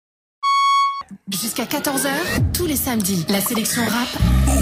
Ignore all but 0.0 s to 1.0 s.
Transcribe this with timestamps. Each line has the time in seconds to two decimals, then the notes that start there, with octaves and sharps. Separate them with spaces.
0.43 C#6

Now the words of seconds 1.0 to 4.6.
Jusqu'à 14h, tous les samedis, la sélection rap,